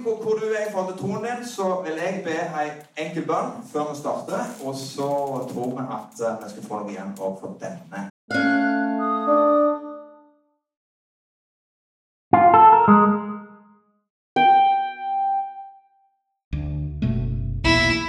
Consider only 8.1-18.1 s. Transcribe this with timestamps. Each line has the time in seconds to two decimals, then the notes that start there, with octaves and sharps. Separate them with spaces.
8.31 A3 C#4 F5 F#6
8.99 D#6
9.27 D4
12.33 F4
12.54 A4
12.73 A#4
12.88 G#3
14.36 G5
16.53 D2
17.02 F#1 B2 A3
17.64 B1 E2 A#2 E4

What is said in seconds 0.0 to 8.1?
av hvor du er i forhold til troen din, så vil jeg be ei enkel bønn før vi starter. Og så tror vi at eh, vi skal få noe igjen for denne